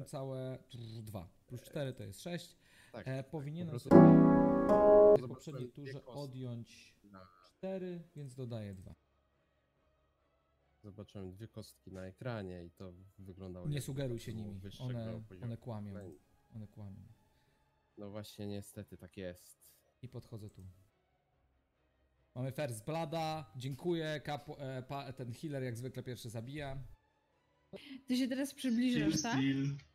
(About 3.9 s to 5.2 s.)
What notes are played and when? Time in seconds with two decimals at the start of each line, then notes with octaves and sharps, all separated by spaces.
3.91 E3 G3 B3 C#4 E4 G4
4.69 G#3